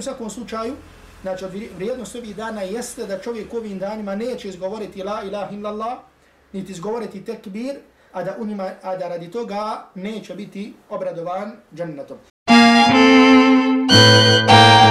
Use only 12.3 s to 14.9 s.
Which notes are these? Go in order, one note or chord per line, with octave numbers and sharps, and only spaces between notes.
A#3 F5 G#5
C4 A4
A2 B4 F#6 G6
A2 A#3 G5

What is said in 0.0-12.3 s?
svakom slučaju, znači, od vrijednosti ovih dana jeste da čovjek ovim danima neće izgovoriti la ilaha illallah, niti izgovoriti tekbir, a da, unima, a da radi toga neće biti obradovan džennetom.